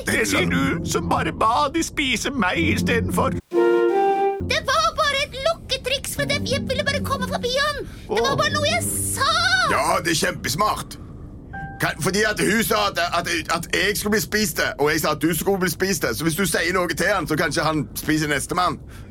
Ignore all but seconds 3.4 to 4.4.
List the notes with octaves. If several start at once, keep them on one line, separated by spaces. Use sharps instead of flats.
F4 A#4
G4